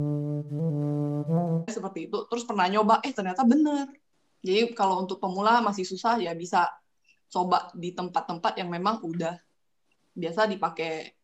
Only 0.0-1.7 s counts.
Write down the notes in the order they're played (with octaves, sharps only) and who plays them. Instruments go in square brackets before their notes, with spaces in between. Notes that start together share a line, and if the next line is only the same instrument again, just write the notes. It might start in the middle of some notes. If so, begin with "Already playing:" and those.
Already playing: [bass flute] D3
D3
E3
D3
E3
F3
E3